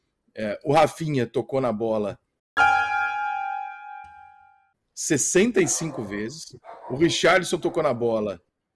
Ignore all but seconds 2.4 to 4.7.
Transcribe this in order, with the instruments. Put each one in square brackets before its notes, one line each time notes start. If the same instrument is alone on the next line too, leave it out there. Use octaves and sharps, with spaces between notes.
[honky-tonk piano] G5 G#5 F6 G#6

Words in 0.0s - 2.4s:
é, o Rafinha tocou na bola